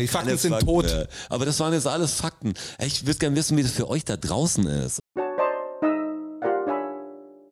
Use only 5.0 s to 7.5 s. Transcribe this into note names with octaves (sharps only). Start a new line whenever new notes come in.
D4 F#4 C#5 A5
C5 D5 D#5 A5 A#5 C6
D#4 D#5 E5 A#5 E6
F4 G4 A#4 D5 F5 F#5
D4 C#5 E5 G#5 B5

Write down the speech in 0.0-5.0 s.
Die Fakten Keine sind Fakten tot. mehr. Aber das waren jetzt alles Fakten. Ich würde gerne wissen, wie das für euch da draußen ist.